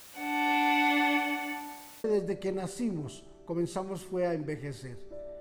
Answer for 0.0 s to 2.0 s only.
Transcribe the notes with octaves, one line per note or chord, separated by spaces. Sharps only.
D4 F#5